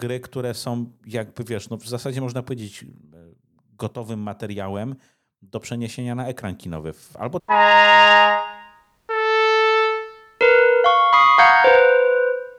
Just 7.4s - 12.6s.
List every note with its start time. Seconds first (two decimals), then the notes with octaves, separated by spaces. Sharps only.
7.50 G#3 G#5 A#5
9.12 A4
10.41 A#4 B4
10.84 F5 C#6
11.13 B5 C#6 D#6 C7
11.38 F5 F#5 A#5 G6 G#6 C#7
11.64 B4 C5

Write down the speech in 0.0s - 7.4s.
gry, które są jakby, wiesz, no w zasadzie można powiedzieć gotowym materiałem do przeniesienia na ekran kinowy albo